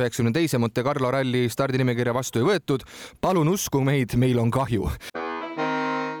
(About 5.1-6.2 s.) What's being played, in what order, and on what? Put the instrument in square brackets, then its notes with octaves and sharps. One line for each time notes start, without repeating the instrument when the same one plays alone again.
[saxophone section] E2 B3
E4
[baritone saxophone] D#3 [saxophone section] C4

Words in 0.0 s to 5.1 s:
üheksakümne teise Monte Carlo ralli stardinimekirja vastu ei võetud palun usku meid, meil on kahju.